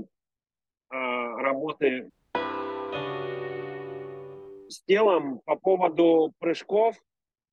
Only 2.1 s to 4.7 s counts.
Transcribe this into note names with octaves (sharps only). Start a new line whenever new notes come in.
G2 C4 E4 B4
C#3 D4 F#4 D#5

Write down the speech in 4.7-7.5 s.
с телом. По поводу прыжков,